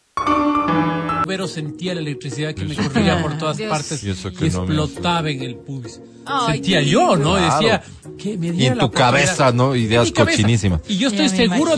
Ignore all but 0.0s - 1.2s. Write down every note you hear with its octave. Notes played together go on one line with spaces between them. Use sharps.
C#6
D4 D6
D6
E3
E6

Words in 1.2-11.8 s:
Vero, sentía la electricidad que me corría por todas Dios. partes Y y, eso que no me explotaba en el pubis. Ay, sentía yo, ¿no? Claro. Decía, que me Y diera en la tu cabeza. ¿no? Ideas En cochinísimas. Y yo estoy Ya seguro